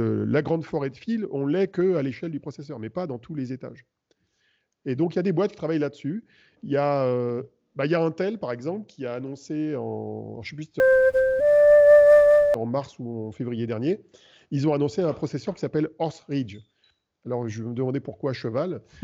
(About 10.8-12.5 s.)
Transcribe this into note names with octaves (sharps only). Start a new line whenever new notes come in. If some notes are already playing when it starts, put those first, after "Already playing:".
Already playing: C5
C5
D5